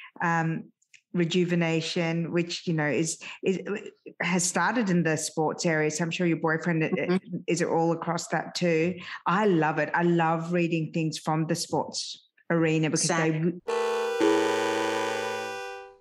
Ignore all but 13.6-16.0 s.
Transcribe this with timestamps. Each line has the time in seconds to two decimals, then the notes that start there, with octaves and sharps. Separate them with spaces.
13.68 A3 G4 A#4 B4
14.20 A2 E4 G#4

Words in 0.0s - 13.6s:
um, rejuvenation, which you know is is has started in the sports area. So I'm sure your boyfriend mm-hmm. is it all across that too. I love it. I love reading things from the sports arena because Same.